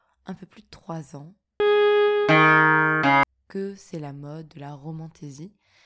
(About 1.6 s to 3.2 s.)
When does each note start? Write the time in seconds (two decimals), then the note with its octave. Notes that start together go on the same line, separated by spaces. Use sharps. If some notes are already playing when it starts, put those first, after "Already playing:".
Already playing: G#4
2.29 D#3
3.03 C#3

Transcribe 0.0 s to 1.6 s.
un peu plus de 3 ans